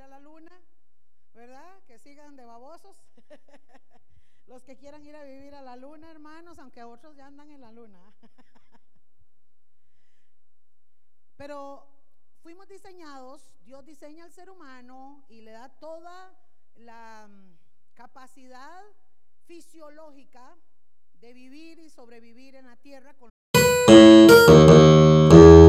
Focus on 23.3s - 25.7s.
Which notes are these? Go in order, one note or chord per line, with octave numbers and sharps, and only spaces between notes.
B4
A2
A#4
D#2
D#2
E2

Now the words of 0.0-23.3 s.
a la luna, ¿verdad? Que sigan de babosos. Los que quieran ir a vivir a la luna, hermanos, aunque otros ya andan en la luna. Pero fuimos diseñados, Dios diseña al ser humano y le da toda la capacidad fisiológica de vivir y sobrevivir en la tierra con